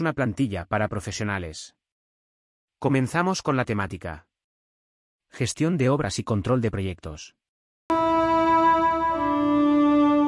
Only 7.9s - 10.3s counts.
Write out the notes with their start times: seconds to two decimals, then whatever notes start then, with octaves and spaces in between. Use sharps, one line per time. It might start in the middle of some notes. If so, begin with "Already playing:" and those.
Already playing: E4
9.14 D4